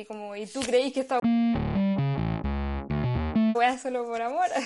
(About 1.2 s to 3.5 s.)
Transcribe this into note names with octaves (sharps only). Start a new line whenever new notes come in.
A#3
D1
G3
C#3
A1
C#2
D2
B2
D#2
A3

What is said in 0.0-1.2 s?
como y tú creís que esta